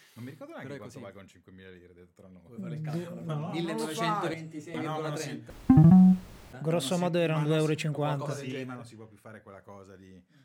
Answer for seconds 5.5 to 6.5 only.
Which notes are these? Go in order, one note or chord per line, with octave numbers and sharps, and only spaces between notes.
C4
D#3
E3
F#3